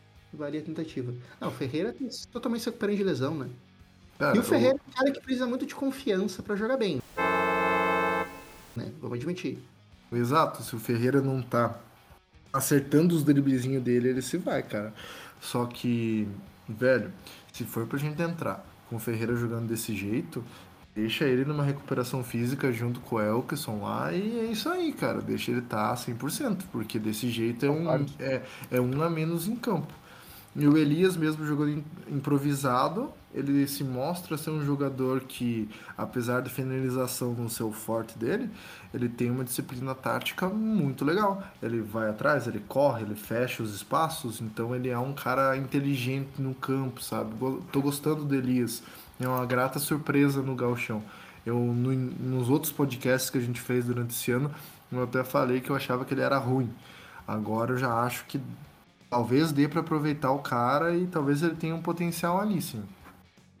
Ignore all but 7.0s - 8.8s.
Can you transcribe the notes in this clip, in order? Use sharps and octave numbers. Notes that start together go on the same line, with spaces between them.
F#2 E3 A4 C5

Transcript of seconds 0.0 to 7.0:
Valia a tentativa. Não, o Ferreira totalmente se recuperando de lesão, né? Cara, e o Ferreira é um cara que precisa muito de confiança para jogar bem,